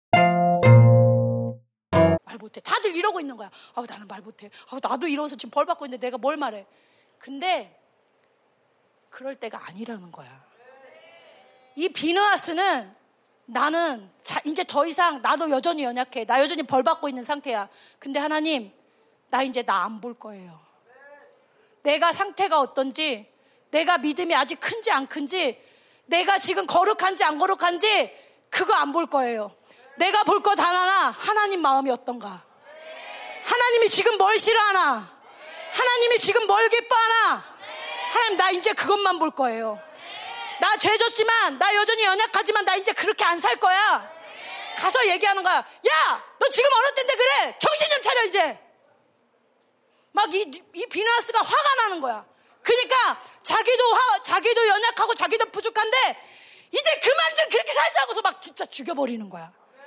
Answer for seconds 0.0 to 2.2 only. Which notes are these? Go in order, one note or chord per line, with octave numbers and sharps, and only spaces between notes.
F3 F5
A#2 C5
F#2 E3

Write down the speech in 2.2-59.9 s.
말 못해. 다들 이러고 있는 거야. 아 나는 말 못해. 아 나도 이러서 지금 벌 받고 있는데 내가 뭘 말해. 근데 그럴 때가 아니라는 거야. 이 비너아스는 나는 자, 이제 더 이상 나도 여전히 연약해. 나 여전히 벌 받고 있는 상태야. 근데 하나님, 나 이제 나 안 볼 거예요. 내가 상태가 어떤지, 내가 믿음이 아직 큰지 안 큰지, 내가 지금 거룩한지 안 거룩한지, 그거 안 볼 거예요. 내가 볼 거 단 하나, 하나님 마음이 어떤가. 하나님이 지금 뭘 싫어하나? 하나님이 지금 뭘 기뻐하나? 하나님, 나 이제 그것만 볼 거예요. 나 죄졌지만, 나 여전히 연약하지만, 나 이제 그렇게 안 살 거야. 가서 얘기하는 거야. 야, 너 지금 어느 때인데 그래? 정신 좀 차려, 이제. 막 이, 이 비나스가 화가 나는 거야. 그러니까 자기도 화, 자기도 연약하고 자기도 부족한데, 이제 그만 좀 그렇게 살자고서 막 진짜 죽여버리는 거야.